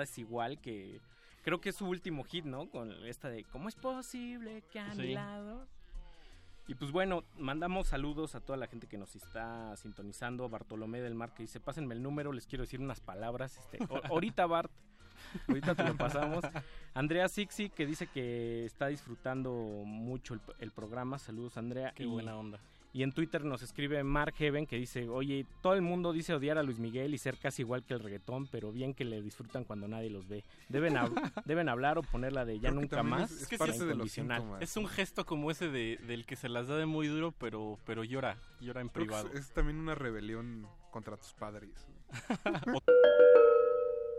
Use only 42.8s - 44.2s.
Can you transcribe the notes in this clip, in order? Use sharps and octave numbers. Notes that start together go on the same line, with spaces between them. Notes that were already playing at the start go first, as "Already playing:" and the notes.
B4
D5
B4
A#4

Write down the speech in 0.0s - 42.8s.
es igual, que creo que es su último hit, ¿no? Con esta de ¿Cómo es posible que a mi Sí. lado? Y pues bueno, mandamos saludos a toda la gente que nos está sintonizando. Bartolomé del Mar que dice, pásenme el número, les quiero decir unas palabras. Este, ahorita Bart, ahorita te lo pasamos. Andrea Sixi que dice que está disfrutando mucho el, el programa. Saludos Andrea. Qué Y- buena onda. Y en Twitter nos escribe Mark Heaven que dice, oye, todo el mundo dice odiar a Luis Miguel y ser casi igual que el reggaetón, pero bien que le disfrutan cuando nadie los ve. Deben, hab- deben hablar o ponerla de ya Creo que nunca más. es- es la parte de los incondicional. síntomas. Es un gesto como ese de, del que se las da de muy duro, pero, pero llora, llora en Creo que privado. es, es también una rebelión contra tus padres. o